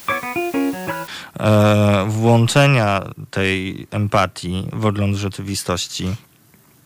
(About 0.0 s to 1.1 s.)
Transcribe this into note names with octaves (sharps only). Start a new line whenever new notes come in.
B3 E4 C#5 D6
B3
F4
C#4 F4 A#4
F#3
E3 C#5 B5 F6 F#6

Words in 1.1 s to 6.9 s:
e, włączenia tej empatii w ogląd rzeczywistości.